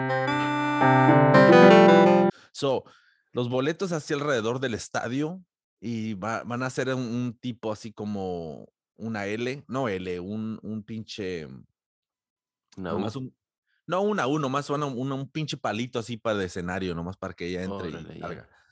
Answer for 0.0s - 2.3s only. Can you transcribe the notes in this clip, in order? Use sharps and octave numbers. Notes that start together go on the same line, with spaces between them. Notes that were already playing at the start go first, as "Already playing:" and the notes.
Already playing: C3
C4
D4
C3
D3
G3 C4
F3 B3
G3
A3
E3
F3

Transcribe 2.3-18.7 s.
So, los boletos hacia alrededor del estadio y van a ser un, tipo así como una L, no L, un, un pinche. Una un, no, una U, nomás una, un pinche palito así para el escenario, nomás para que ella entre y salga.